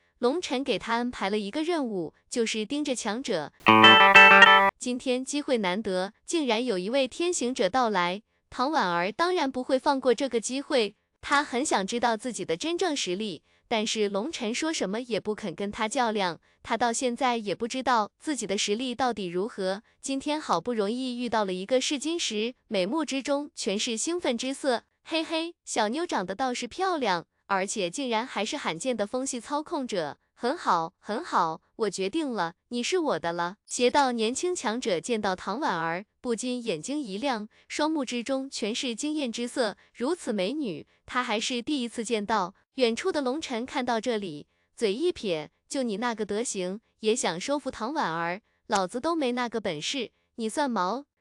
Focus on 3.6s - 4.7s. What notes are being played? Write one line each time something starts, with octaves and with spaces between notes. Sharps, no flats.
A2
G3 A4
G3
G3 A4
G3
A#4
G3 A4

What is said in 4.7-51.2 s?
今天机会难得，竟然有一位天行者到来，唐婉儿当然不会放过这个机会。他很想知道自己的真正实力，但是龙晨说什么也不肯跟他较量。他到现在也不知道自己的实力到底如何。今天好不容易遇到了一个试金石，美目之中全是兴奋之色。嘿嘿，小妞长得倒是漂亮，而且竟然还是罕见的风系操控者。很好，很好，我决定了，你是我的了。邪道年轻强者见到唐婉儿，不禁眼睛一亮，双目之中全是惊艳之色。如此美女，他还是第一次见到。远处的龙尘看到这里，嘴一撇，就你那个德行，也想收服唐婉儿？老子都没那个本事，你算毛？